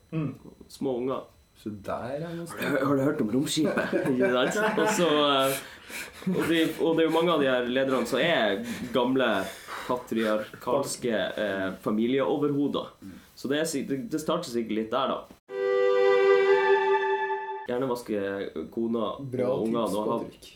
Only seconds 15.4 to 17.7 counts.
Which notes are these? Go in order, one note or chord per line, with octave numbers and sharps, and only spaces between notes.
G4 B4
A5